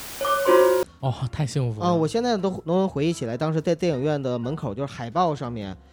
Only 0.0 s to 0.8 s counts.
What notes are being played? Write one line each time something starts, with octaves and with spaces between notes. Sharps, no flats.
C#5 D6
F4 F#4 C5 C6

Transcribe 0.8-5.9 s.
哦，太幸福了。啊！我现在都都能回忆起来，当时在电影院的门口，就是海报上面，